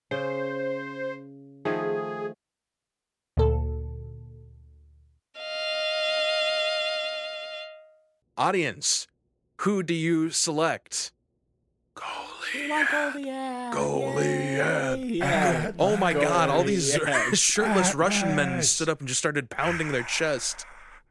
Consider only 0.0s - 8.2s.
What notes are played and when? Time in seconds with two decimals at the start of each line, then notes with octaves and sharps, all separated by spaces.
0.11 C#3 C5
1.65 D#3 F3 A3 G#4
3.37 D2 A#2 A4
5.41 D#5 F5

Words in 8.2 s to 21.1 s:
Audience, who do you select? Goliad. Goliad. Goliad. Yeah. Oh my God! All these Goliad. shirtless ah, Russian men stood up and just started pounding their ah, chest.